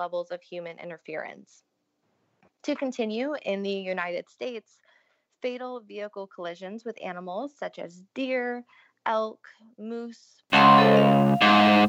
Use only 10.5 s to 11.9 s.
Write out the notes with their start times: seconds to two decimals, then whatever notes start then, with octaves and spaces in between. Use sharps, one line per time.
10.53 C#2 F#5 A5 C6
10.78 A4 C5 D#5
10.97 F5
11.42 G#2